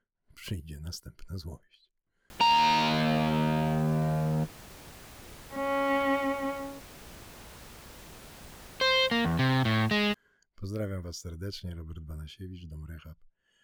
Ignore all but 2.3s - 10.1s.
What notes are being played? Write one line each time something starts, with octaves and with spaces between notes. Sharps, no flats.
D#2 A#5
C#4
C5
A#3
E2
C3
A2
G#3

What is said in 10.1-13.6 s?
Pozdrawiam Was serdecznie, Robert Banasiewicz, Dom Rehab.